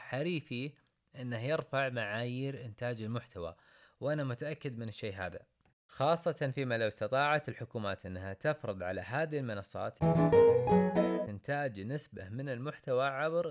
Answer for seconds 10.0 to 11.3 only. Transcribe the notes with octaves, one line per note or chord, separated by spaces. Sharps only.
E2 E3 F#3 G#3
E3 G3 G#3 B3 D4
G#2 G#3 C4 A#4
B2
F#3 G#4 G#5
F#3 B3 E4 A4 D#5